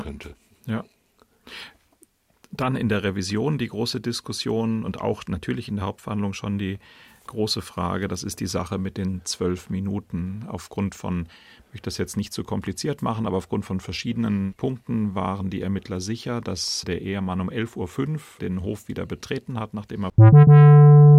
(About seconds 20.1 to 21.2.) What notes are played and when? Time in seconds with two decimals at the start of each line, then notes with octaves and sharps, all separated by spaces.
20.18 A2
20.32 D3
20.47 D3